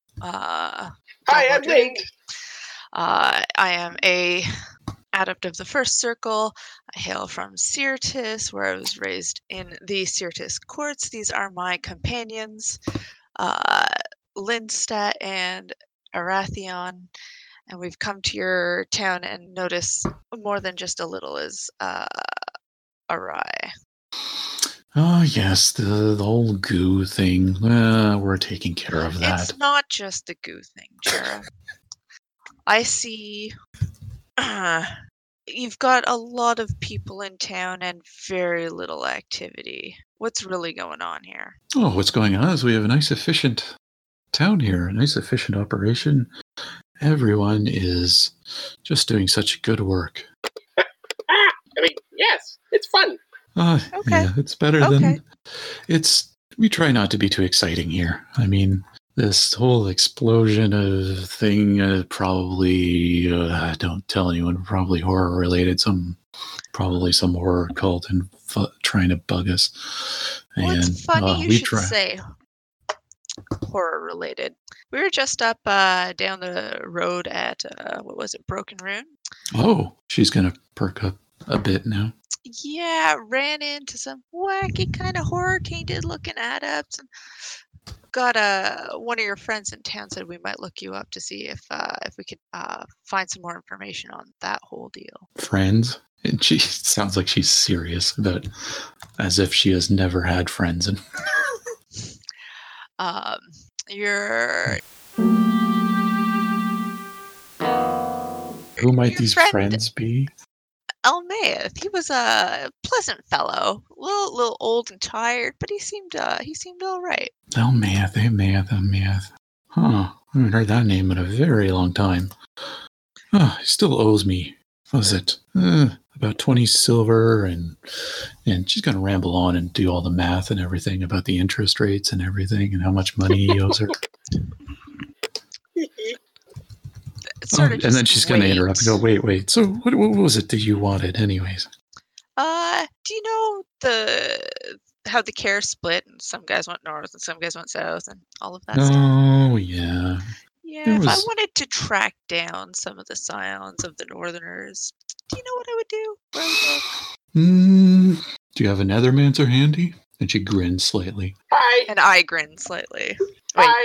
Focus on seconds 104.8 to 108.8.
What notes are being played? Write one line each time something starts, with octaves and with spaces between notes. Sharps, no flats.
F#3 A3 A#3 G4
F2 D#3 F3 A#3 B3